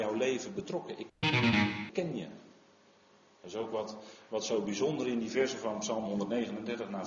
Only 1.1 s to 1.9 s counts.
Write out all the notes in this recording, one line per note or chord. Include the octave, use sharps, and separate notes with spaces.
D#3
B2
A#2
G#2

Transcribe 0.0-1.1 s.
jouw leven betrokken. Ik